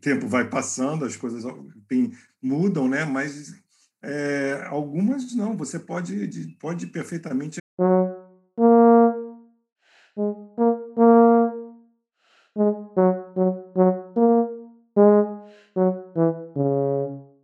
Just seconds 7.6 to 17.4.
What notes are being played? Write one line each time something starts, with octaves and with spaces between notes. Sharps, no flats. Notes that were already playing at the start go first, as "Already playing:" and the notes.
F#3
A#3
G#3
A#3
A#3
G#3
F#3
F#3
F#3
A#3
G#3
F#3
E3
C#3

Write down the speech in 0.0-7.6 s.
tempo vai passando, as coisas tem, mudam, né? Mas é, algumas não, você pode, pode perfeitamente